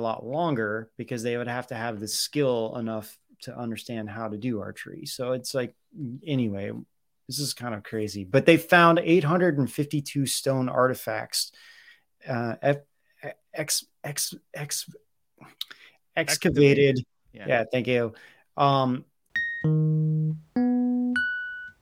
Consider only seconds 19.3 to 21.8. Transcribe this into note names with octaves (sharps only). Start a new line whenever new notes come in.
A#6
D#3
B3
F#6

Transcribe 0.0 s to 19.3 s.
lot longer because they would have to have the skill enough to understand how to do archery. So it's like anyway, this is kind of crazy. But they found 852 stone artifacts, uh, ex, ex, ex, excavated. Yeah. yeah, thank you. Um,